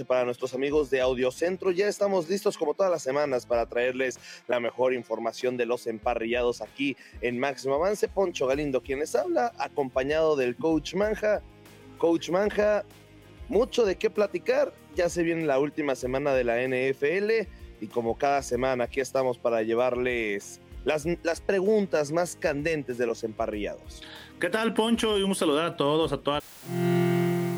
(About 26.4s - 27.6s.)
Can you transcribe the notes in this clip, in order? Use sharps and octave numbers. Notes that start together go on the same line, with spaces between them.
C3 F3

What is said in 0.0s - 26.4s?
para nuestros amigos de Audiocentro? Ya estamos listos como todas las semanas para traerles la mejor información de los emparrillados aquí en Máximo Avance. Poncho Galindo quien les habla, acompañado del coach Manja. Coach Manja, mucho de qué platicar. Ya se viene la última semana de la NFL y como cada semana aquí estamos para llevarles las, las preguntas más candentes de los emparrillados. ¿Qué tal, Poncho? Y un saludar a todos, a toda